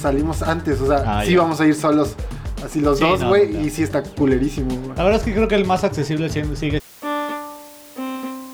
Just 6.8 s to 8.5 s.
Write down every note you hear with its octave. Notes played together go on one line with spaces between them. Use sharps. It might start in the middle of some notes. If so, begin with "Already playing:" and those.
D4
C4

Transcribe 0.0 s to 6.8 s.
salimos antes. O sea, Ah, sí ya. vamos a ir solos. Así los Sí, dos, no, güey. no. Y sí está culerísimo, güey. La verdad es que creo que el más accesible sigue